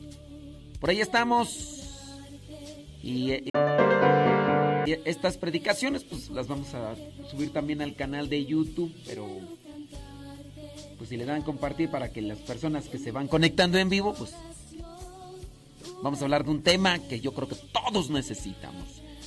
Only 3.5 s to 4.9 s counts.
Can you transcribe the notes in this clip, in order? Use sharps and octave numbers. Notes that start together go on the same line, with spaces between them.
D3 D5
D5
G3 A#3 C5
C5
D3 B4
G3 A#3
D3